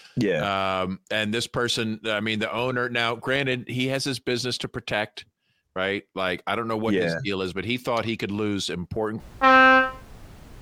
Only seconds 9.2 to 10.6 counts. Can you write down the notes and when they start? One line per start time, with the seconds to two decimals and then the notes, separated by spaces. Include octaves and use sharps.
9.42 C4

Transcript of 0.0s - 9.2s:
yeah Um, and this person, I mean, the owner. Now, granted, he has his business to protect, right? Like, I don't know what his deal is, but he thought he could lose important